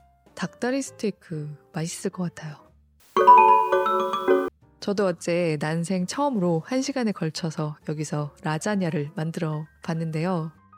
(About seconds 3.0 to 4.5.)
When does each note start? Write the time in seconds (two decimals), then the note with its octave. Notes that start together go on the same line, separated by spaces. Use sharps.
3.16 F#4 A4 C#5 C#6
3.27 B5
3.38 A5
3.48 B5
3.72 F#4 C#5 D6
3.86 E6
4.00 D6
4.13 D6
4.28 C#4 F#4 A4 C#5